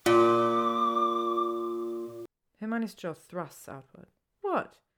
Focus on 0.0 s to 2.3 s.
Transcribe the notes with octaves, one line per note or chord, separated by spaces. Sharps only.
A#2 F4 D6